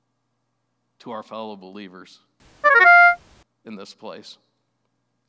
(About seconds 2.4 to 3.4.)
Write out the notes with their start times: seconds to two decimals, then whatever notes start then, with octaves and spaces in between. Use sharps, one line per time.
2.65 D5
2.70 C#5
2.75 A#4
2.80 F#4
2.85 F5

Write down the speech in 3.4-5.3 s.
in this place.